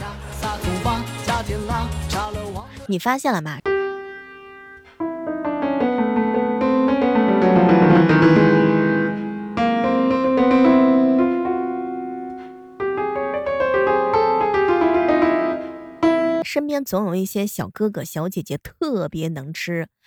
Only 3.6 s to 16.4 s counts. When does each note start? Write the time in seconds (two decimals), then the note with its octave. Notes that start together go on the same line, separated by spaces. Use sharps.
3.66 G4
5.00 E4
5.27 D#4
5.45 D4
5.62 C#4
5.80 B3
5.98 A3
6.16 A3
6.34 B3
6.61 C4
6.88 C#4
7.02 B3
7.15 A3
7.28 G3
7.42 F#3
7.56 F3
7.69 E3
7.82 D#3
7.90 F3
7.95 E3
8.09 D#3
8.22 E3
8.36 G#3
9.57 A#3
9.84 C4
10.11 C4
10.24 C4
10.37 B3
10.51 C4
10.64 E4
11.18 F4
11.45 F#4
12.80 G4
12.97 G#4
13.16 C#5
13.34 D5
13.46 C#5
13.60 C5
13.74 G4
13.87 G#4
14.14 A4
14.41 G#4
14.54 G4
14.68 F4
14.81 E4
14.94 F4
15.09 D#4
15.22 E4
16.03 E4